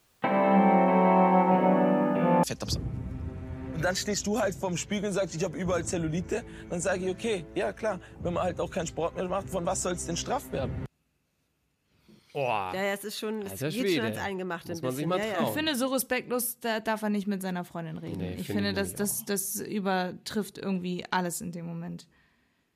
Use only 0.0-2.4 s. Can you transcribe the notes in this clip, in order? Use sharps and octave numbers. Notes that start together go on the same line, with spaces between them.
G3 C4 E4 A4 C5
F#3
C4 E4 A4 C5
E3 G3 B3 D4
E3 F3 G3 B3 D4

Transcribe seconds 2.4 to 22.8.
fett absagen. Und dann stehst du halt vorm Spiegel und sagst, ich habe überall Zellulite. Dann sage ich, okay, ja klar, wenn man halt auch keinen Sport mehr macht, von was soll es denn straff werden? Oh. ja, ja, es ist schon, es geht Schwede. schon ans Eingemachte Muss ein man bisschen. sich mal ja, ja. Ich finde, so respektlos da darf er nicht mit seiner Freundin reden. Nee, ich finde das, das, das übertrifft irgendwie alles in dem Moment.